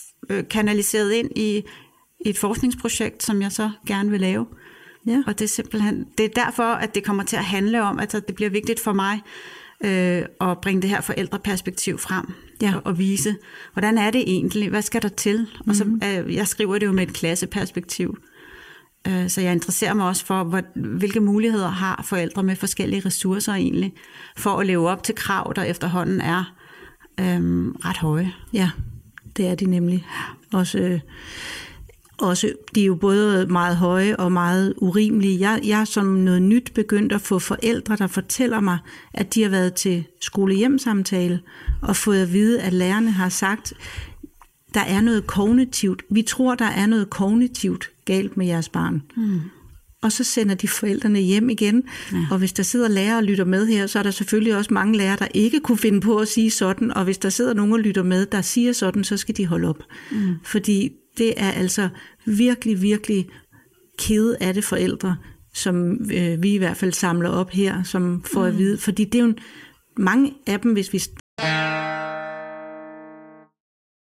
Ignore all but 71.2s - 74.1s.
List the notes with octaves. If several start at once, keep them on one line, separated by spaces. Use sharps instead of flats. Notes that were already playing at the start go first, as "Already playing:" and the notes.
D#3 A3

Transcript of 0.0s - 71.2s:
øh, kanaliseret ind i, et forskningsprojekt, som jeg så gerne vil lave. Ja. Og det er simpelthen det er derfor, at det kommer til at handle om, at det bliver vigtigt for mig øh, at bringe det her forældreperspektiv frem ja. og, og vise, hvordan er det egentlig, hvad skal der til? Mm-hmm. Og så, øh, jeg skriver det jo med et klasseperspektiv. Øh, så jeg interesserer mig også for, hvilke muligheder har forældre med forskellige ressourcer egentlig, for at leve op til krav, der efterhånden er øhm, ret høje. Ja, det er de nemlig. Også, øh, også, de er jo både meget høje og meget urimelige. Jeg, jeg er som noget nyt begyndt at få forældre, der fortæller mig, at de har været til skolehjemsamtale og fået at vide, at lærerne har sagt, der er noget kognitivt. Vi tror, der er noget kognitivt galt med jeres barn. Mm. Og så sender de forældrene hjem igen. Ja. Og hvis der sidder lærere og lytter med her, så er der selvfølgelig også mange lærere, der ikke kunne finde på at sige sådan. Og hvis der sidder nogen og lytter med, der siger sådan, så skal de holde op. Mm. Fordi det er altså virkelig, virkelig kede af det forældre, som øh, vi i hvert fald samler op her, som får mm. at vide. Fordi det er jo en, mange af dem, hvis vi